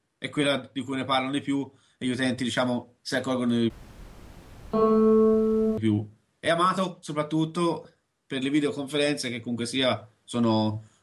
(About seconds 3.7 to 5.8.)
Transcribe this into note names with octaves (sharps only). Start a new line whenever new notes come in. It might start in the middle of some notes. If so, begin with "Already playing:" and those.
A3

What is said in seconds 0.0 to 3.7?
è quella di cui ne parlano di più e gli utenti, diciamo, si accorgono di